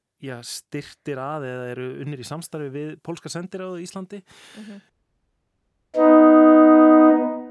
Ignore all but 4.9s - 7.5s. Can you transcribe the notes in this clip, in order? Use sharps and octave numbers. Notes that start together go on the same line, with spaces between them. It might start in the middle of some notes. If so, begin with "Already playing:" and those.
B3 D#4